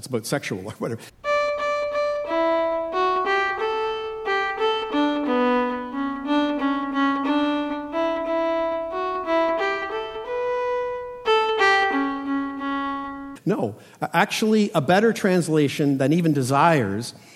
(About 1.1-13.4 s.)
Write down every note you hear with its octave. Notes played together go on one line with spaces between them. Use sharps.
D5
D5
D5
E4
F#4
G4
A4
G4
A4
D4
B3
C#4
D4
C#4
C#4
D4
E4
E4
F#4
E4
G4
A4
B4
A4
G4
C#4
C#4
C#4